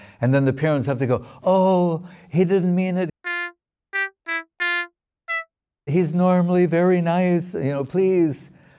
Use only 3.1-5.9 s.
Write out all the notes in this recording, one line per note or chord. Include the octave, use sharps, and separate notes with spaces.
F4
G4
E4
F4
E5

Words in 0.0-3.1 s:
And then the parents have to go, oh, he didn't mean it.